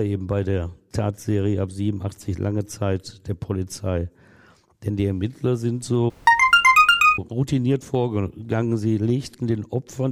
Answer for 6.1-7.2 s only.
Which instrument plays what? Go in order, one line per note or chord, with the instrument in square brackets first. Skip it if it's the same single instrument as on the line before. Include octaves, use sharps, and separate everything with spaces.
[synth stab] A#5
C6
F6
C6
D#6
F6
D#6